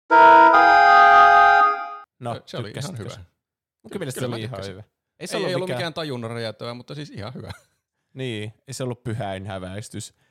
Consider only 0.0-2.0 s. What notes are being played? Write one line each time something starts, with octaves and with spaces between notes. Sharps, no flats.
E4 A#4 B4
G#4 F5 G5 D#6